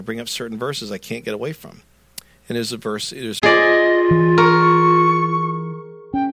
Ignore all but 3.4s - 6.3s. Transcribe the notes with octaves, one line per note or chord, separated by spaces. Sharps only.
F4 G#4 D5 D#5
E3
A#4 C#6
C#4 G5